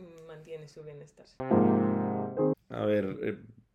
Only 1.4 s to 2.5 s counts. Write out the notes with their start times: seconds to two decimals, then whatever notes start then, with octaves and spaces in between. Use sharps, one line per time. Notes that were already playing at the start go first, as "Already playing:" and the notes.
Already playing: C3
1.50 G#2 F3 A#3
2.37 D#3 C4 G#4 C5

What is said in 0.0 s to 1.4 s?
mantienes tu bienestar?